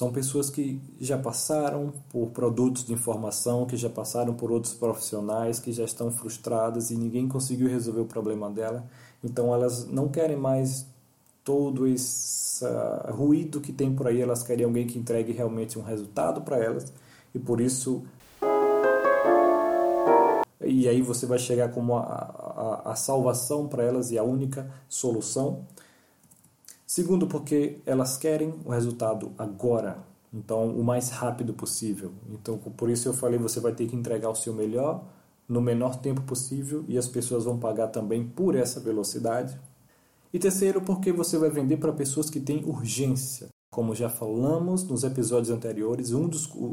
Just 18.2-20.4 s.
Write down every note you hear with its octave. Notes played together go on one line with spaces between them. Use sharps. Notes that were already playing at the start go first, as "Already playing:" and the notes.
G#3 C#4 E4 G#4
G#4
C5
C#5
A3 D4 F4
G3 B3 E4 A#4
A4